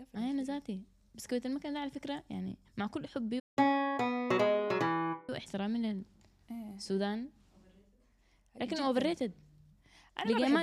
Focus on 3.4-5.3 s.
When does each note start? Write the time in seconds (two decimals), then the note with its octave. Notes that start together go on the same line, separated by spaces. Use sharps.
3.58 C#4
3.99 B3
4.30 F#3
4.39 G#3
4.70 F#3
4.81 E3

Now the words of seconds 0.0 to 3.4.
آه أنا. ذاتي بسكويت المكنة ده على فكرة يعني مع كل حبي